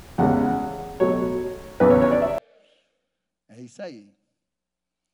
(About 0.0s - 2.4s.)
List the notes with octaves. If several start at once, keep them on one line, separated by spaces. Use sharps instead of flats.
E2 C#3 G#3 F#5
B2 F#3 A3 C#5
E2 C#3 E3 B4
C#5
C#5
D5
E5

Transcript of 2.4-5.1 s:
É isso aí.